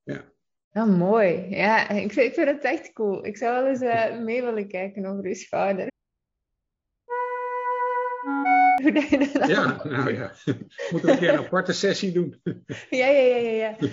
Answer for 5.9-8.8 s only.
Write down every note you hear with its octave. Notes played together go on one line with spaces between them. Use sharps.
B4
C#4
F#5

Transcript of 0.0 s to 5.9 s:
Ja. Ja, mooi. Ja, ik vind, ik vind het echt cool. Ik zou wel eens uh, mee willen kijken over uw schouder.